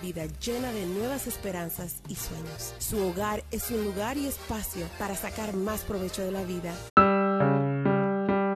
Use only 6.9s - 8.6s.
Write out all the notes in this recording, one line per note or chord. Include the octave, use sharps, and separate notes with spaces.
G3 E6
C#3
G3
G3